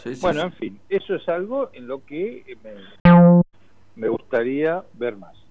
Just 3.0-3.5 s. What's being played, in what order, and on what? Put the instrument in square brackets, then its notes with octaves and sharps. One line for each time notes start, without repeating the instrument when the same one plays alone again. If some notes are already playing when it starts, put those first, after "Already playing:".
[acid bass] F3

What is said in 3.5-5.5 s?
me, gustaría ver más.